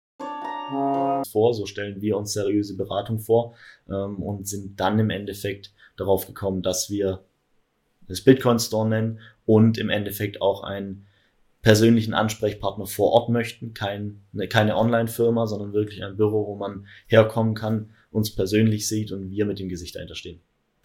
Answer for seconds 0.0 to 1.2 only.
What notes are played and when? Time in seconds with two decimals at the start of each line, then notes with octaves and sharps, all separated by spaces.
0.20 D4 C#5 D5
0.41 F#4 A#5
0.69 C#3
0.94 F3